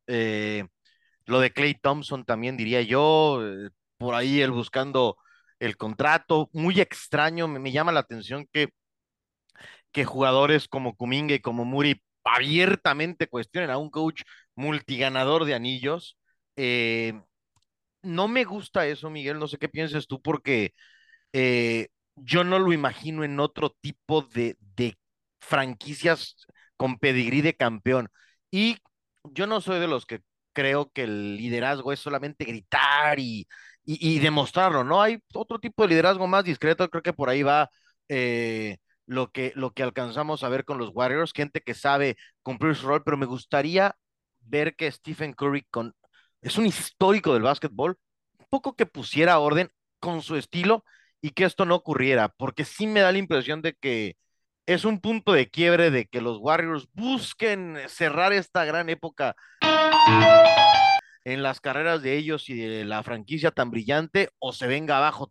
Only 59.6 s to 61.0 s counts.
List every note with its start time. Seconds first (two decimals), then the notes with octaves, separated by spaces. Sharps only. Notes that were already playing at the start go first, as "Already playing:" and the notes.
59.63 D#4
59.93 A#5
60.07 A2
60.22 E5
60.46 G#5
60.58 G#5
60.74 G5